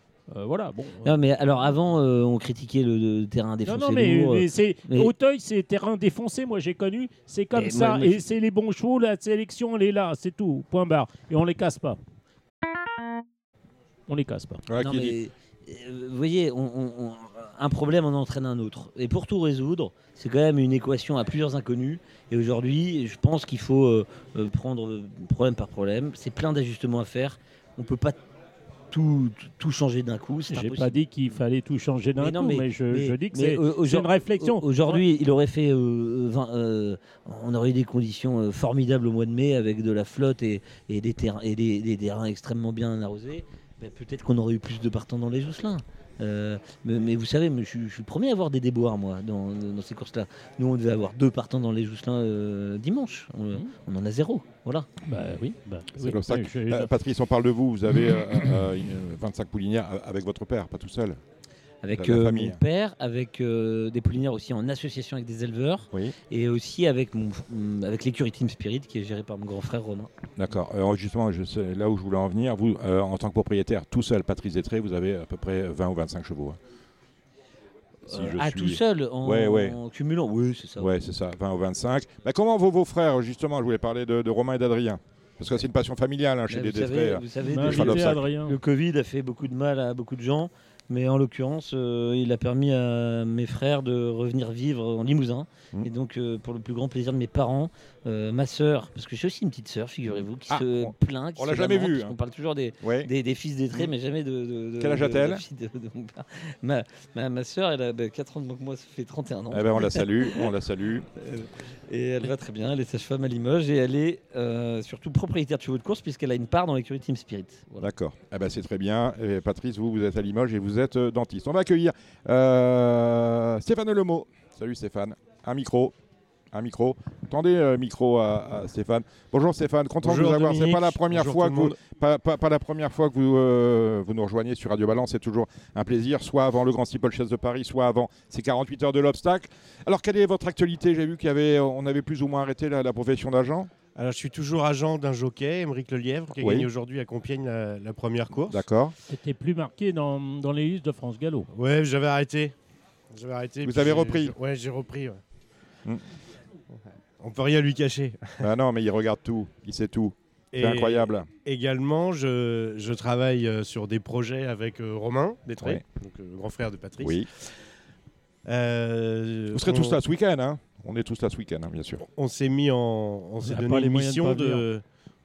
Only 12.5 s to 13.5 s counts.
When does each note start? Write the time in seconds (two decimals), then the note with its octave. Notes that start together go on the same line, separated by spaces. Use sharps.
12.63 E4
12.75 F4
12.86 A#4
12.98 A#3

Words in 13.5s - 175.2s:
On les casse pas. non, mais, vous voyez, un problème en entraîne un autre. Et pour tout résoudre, c'est quand même une équation à plusieurs inconnus. Et aujourd'hui, je pense qu'il faut euh, euh, prendre problème par problème. C'est plein d'ajustements à faire. On ne peut pas tout, tout changer d'un coup. J'ai pas dit qu'il fallait tout changer d'un coup, mais, je, dis que c'est une réflexion. Aujourd'hui, il aurait fait. Euh, on aurait eu des conditions formidables au mois de mai avec de la flotte et, des, terrains, et des terrains extrêmement bien arrosés. Ben, peut-être qu'on aurait eu plus de partants dans les Jousselins. Euh, mais, vous savez, je, suis le premier à avoir des déboires, moi, dans, ces courses-là. Nous, on devait avoir deux partants dans les Jousselins euh, dimanche. Mmh. On, en a zéro. Voilà. Bah oui. Bah, c'est comme ça. Euh, Patrice, on parle de vous. Vous avez 25 poulinières avec votre père, pas tout seul avec euh, mon père, avec euh, des poulinières aussi en association avec des éleveurs, et aussi avec, mon, mm, avec l'écurie Team Spirit qui est gérée par mon grand frère Romain. D'accord. Alors justement, je sais, là où je voulais en venir, vous, euh, en tant que propriétaire, tout seul, Patrice Détré, vous avez à peu près 20 ou 25 chevaux. Hein. Si ah, tout seul, en, cumulant Oui, c'est ça. Oui, c'est ça, 20 ou 25. Mais comment vont vos frères, justement Je voulais parler de, Romain et d'Adrien. Parce que c'est une passion familiale hein, chez les Détré. Vous savez, le Covid a fait beaucoup de mal à beaucoup de gens. Mais en l'occurrence, euh, il a permis à mes frères de revenir vivre en Limousin. Mmh. Et donc, euh, pour le plus grand plaisir de mes parents, euh, ma sœur, parce que j'ai aussi une petite sœur, figurez-vous, qui ah, se plaint. Qui on l'a jamais vu. Hein. On parle toujours des, des, fils des traits, mmh. mais jamais de. de, Quel âge a-t-elle ma, ma, ma, sœur, elle a 4 bah, ans de moi, ça fait 31 ans. Eh ben, on la salue, on la salue. Et elle va très bien, elle est sage-femme à Limoges et elle est surtout propriétaire de chevaux de course puisqu'elle a une part dans l'écurie Team Spirit. D'accord. Eh ben, c'est très bien. Patrice, vous, vous êtes à Limoges et vous êtes euh, dentiste. On va accueillir euh, Stéphane Lemo. Salut Stéphane. Un micro. Un micro. Tendez euh, micro à, Stéphane. Bonjour Stéphane, content de vous avoir. C'est pas la première fois que vous, pas, la première fois que vous, vous nous rejoignez sur Radio Balance. C'est toujours un plaisir, soit avant le Grand Steeple de Paris, soit avant ces 48 heures de l'obstacle. Alors quelle est votre actualité? J'ai vu qu'il y avait, on avait plus ou moins arrêté la profession d'agent. Alors, je suis toujours agent d'un jockey, Émeric Lelièvre, qui a gagné aujourd'hui à Compiègne la, première course. D'accord. C'était plus marqué dans, dans les listes de France Gallo. Ouais, j'avais arrêté. J'avais arrêté. Vous avez repris Ouais, j'ai repris. Ouais. Hmm. On peut rien lui cacher. Ah non, mais il regarde tout. Il sait tout. C'est incroyable. Également, je, je, travaille euh, sur des projets avec euh, Romain Détré, donc euh, le grand frère de Patrice. Oui. Vous serez tous là ce week-end, hein on est tous là ce week-end, hein, bien sûr. On s'est mis en, on s'est donné une mission de,